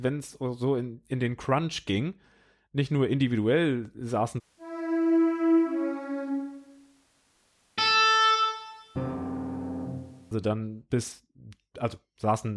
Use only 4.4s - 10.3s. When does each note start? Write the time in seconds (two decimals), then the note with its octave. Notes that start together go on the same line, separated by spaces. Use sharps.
4.57 E4
5.64 C#4
7.78 A4
8.96 F#2 C3